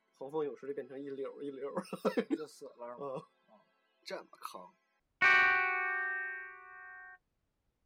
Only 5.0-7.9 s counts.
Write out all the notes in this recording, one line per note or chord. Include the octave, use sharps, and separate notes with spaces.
F#4 G4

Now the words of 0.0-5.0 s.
黄蜂勇士就变成一绺儿一绺儿。就死了是吗？嗯，这么坑。